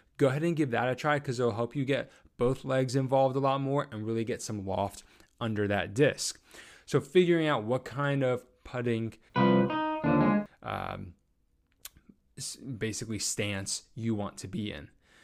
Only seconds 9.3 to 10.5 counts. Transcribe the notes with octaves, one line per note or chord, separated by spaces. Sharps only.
C2 C3 F3 B4
D#4
D#2 D3 F3 D4
G#3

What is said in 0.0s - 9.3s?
go ahead and give that a try because it'll help you get both legs involved a lot more and really get some loft under that disc. So figuring out what kind of putting